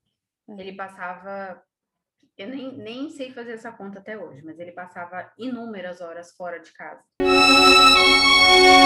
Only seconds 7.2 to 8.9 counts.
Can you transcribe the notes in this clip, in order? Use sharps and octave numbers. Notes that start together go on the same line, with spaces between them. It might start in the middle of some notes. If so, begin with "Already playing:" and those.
Already playing: C#4 F#4
E6
C#6
C#4 F#4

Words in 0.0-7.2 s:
É. Ele passava eu nem, nem sei fazer essa conta até hoje, mas ele passava inúmeras horas fora de casa.